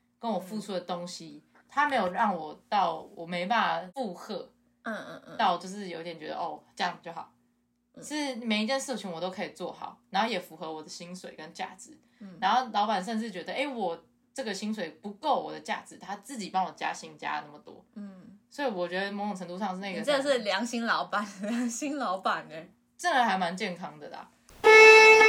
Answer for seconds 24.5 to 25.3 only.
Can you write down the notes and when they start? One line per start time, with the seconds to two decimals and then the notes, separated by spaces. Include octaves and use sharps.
24.66 A4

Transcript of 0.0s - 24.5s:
跟我付出的东西，他没有让我到我没办法负荷嗯嗯嗯，到，就是有点觉得哦这样就好。是每一件事情我都可以做好，然后也符合我的薪水跟价值。嗯然后老板甚至觉得，哎，我这个薪水不够我的价值，他自己帮我加薪加那么多。嗯，所以我觉得某种程度上是那个你真的是良心老板， 良心老板哎。这个还蛮健康的啦。